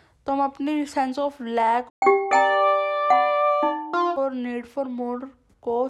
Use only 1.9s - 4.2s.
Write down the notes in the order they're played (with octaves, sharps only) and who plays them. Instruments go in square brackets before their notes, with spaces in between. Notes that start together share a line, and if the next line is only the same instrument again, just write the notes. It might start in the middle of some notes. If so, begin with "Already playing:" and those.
[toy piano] G4 G5
[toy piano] A#4 G5 A#5 [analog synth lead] D5
[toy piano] F#5 B5
D#4
[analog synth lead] F4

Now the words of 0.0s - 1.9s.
तो हम अपनी सेंस ऑफ़ लैक